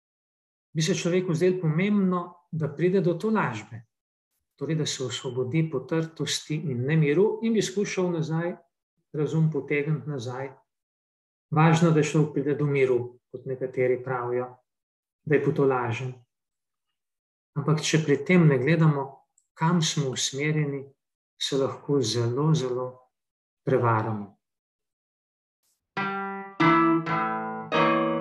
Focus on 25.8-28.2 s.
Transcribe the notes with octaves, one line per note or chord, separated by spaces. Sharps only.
G3
E3 A#3 E4
A2 E3
E2 E3 A#3 C#5 D#5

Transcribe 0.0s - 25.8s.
bi se človeku zdelo pomembno, da pride do to lažbe, torej da se osvobodi potrtosti in nemiru in bi skušal nazaj razum potegniti nazaj. Važno, da šel pride do miru, kot nekateri pravijo, da je to lažen. Ampak, če pri tem ne gledamo, kam smo usmerjeni, se lahko zelo, zelo prevaramo.